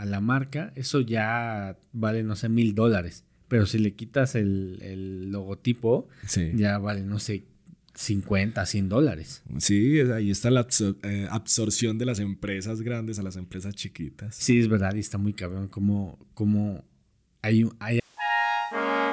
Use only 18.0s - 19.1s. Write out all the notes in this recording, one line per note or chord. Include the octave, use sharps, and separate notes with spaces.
F5 G#5 A#5
G#3 A#3 C#4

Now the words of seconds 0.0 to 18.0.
la marca, eso ya vale, no sé, mil dólares. Pero si le quitas el, el logotipo, sí. ya vale, no sé, 50, 100 dólares. Sí, ahí está la absor eh, absorción de las empresas grandes a las empresas chiquitas. Sí, es verdad, y está muy cabrón como, como hay, hay